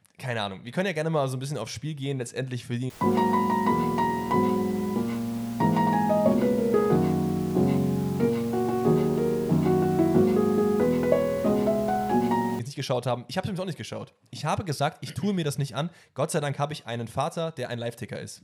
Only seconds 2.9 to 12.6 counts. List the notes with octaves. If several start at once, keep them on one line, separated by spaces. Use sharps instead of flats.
G#2 F#3 A#3 B5
A#5
B5
A#5
E2 B2 F#3 A#3 B5
A#5
G#2 F#3 B3 B5
A#2 A#3
G#2 E3 A#3 A#5
A#5
A#5
G#5
D#5
C#2 B2 A#3 C#5
B4
A#4
G#4
F#2 D#3 A#3 F#4
F#2 C#3 G#3 B3
A#2 A#3 A#4
F#4
F#4
D#2 D#3 F#3 G#4
A#4
F#2 D#3 A#3
F#4
F#4
E4
G#2 F#3 A#3 F#4
G#4
G#4
E2 B2 G#3 B4
B4
C#5
C#2 B2 G#3 B3 D#5
E5
F#5
A#2 F#3 B3 G#5
A#5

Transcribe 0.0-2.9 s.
Keine Ahnung. Wir können ja gerne mal so ein bisschen aufs Spiel gehen, letztendlich für die, die